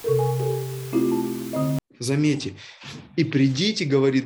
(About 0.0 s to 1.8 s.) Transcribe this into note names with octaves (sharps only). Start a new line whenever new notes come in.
C3 A4 A#4
G#5
G4 A4
A3 C4 E4 F4 G4
A5
D3 C4 D#5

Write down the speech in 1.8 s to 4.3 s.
Заметьте, и придите, говорит